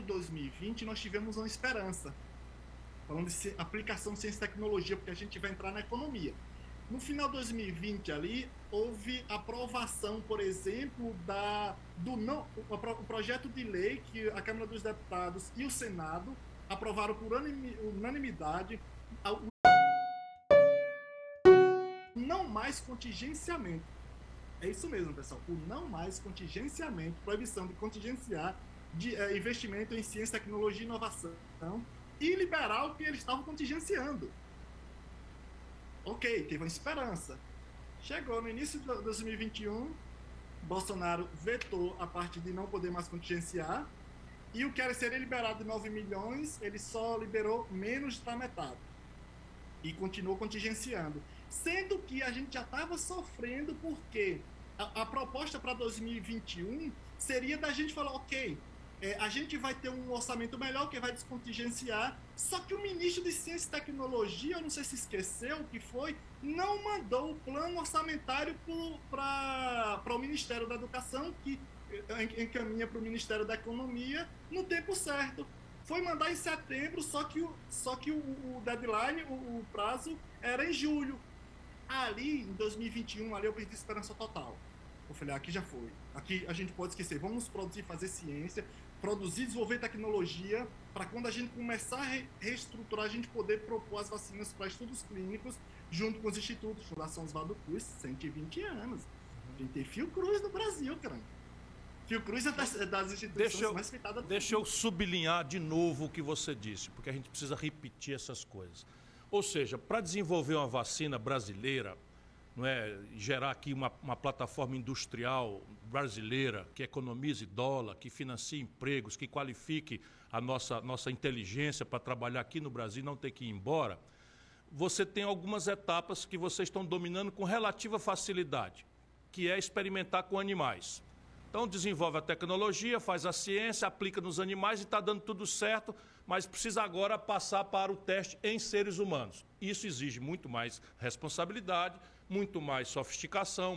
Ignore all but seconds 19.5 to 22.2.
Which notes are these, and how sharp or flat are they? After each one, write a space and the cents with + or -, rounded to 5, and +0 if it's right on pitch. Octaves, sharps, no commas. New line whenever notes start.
F#5 -25
D5 -30
F#4 +10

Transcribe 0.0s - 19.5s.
2020, nós tivemos uma esperança. Falando de aplicação de ciência e tecnologia, porque a gente vai entrar na economia. No final de 2020 ali, houve aprovação, por exemplo, da, do não, o, o projeto de lei que a Câmara dos Deputados e o Senado aprovaram por unanimidade o